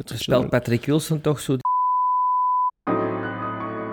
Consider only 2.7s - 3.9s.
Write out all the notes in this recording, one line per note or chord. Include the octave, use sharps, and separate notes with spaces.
A1 A2 F#3 C4 D#4 D#6
F#6
D#6
C#6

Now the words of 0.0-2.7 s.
Speelt. Patrick Wilson toch zo...